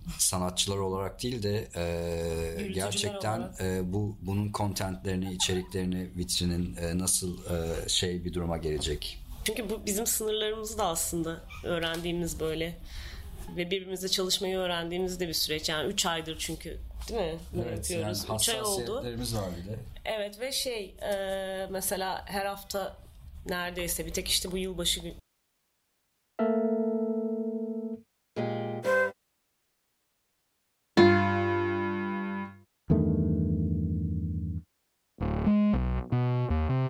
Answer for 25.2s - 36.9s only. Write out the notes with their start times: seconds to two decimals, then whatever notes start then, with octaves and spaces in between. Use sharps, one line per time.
26.39 A3 A#3 A4 A#4 E5
28.36 A#2 G#3 G4
28.84 G2 G3 C5
30.97 G2 F4
32.90 E2 G2 D#3 A3
35.20 D1
35.46 G#3
35.73 B1
36.12 B2
36.50 D#2
36.69 C3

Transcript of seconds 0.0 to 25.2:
sanatçılar olarak değil de e, gerçekten olarak. e, bu bunun kontentlerini, içeriklerini, vitrinin e, nasıl e, şey bir duruma gelecek. Çünkü bu bizim sınırlarımız da aslında öğrendiğimiz böyle ve birbirimizle çalışmayı öğrendiğimiz de bir süreç. Yani 3 aydır çünkü değil mi? Bunu yapıyoruz. 3 ay oldu. hassasiyetlerimiz var bir de. Evet ve şey e, mesela her hafta neredeyse bir tek işte bu yılbaşı